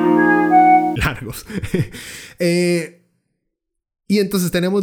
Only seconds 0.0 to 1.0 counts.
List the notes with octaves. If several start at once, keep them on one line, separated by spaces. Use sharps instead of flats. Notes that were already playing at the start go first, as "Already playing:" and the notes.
Already playing: F3 A#3 D#4
G#4
F#5